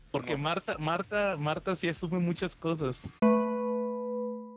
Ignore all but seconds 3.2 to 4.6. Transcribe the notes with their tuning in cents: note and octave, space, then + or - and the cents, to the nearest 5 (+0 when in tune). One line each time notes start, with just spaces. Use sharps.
A3 +0 B4 +0 B5 +0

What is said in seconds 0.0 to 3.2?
Porque No. Marta, Marta, Marta sí asume muchas cosas.